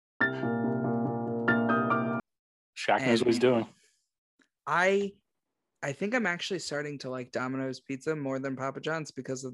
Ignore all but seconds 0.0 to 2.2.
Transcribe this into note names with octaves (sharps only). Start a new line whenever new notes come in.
C2 F6 A6
A#2
C2
A#2
A#2
A#2
A#2 F6 A6
C2 D#6 G6
C2 D6 F6